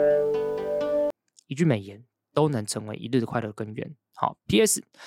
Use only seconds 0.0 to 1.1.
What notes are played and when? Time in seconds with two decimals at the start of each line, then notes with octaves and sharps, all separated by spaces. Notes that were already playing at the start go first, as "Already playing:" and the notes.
Already playing: D3 G3
0.10 D4
0.34 B3
0.58 G3
0.81 D4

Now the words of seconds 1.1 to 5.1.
一句美言，都能成为一日的快乐根源。好，P.S.